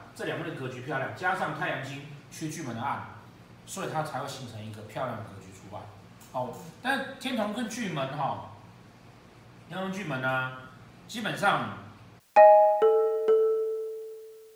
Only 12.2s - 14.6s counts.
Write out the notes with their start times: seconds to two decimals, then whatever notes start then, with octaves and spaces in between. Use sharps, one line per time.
12.36 D#5 G#5
12.82 A4
13.28 A4